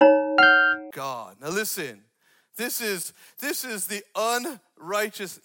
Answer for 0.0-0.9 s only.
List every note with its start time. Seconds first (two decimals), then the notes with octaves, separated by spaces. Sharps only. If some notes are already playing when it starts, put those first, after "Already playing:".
0.01 D#4 C#5 A#5
0.38 F#5 F6 G6